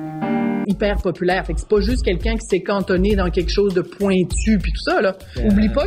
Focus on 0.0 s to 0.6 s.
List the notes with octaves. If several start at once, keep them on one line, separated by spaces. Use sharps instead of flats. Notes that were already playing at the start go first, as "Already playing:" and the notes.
Already playing: D#3
G3 A#3 D4